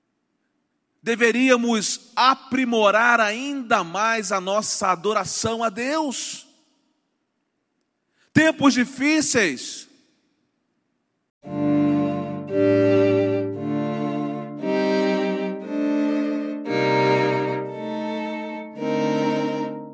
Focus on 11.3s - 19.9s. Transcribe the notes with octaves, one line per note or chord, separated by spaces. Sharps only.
G2 D3 A3 D4 F4
A2 G3 D4 G4
D3 A3 D4 F4
G3 C4 D#4 G4
A3 D4 A4 C5 D#5
C3 G3 A#3 D#4
A3 D#4 A4
D3 A3 C4 D#4 A#4